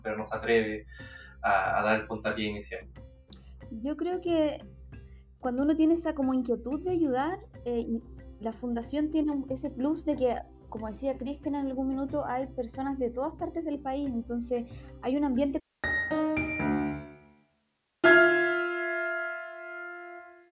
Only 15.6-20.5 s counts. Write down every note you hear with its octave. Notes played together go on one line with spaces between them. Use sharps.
A#6
D#4
D7
D2
F4 E5 F6 G#6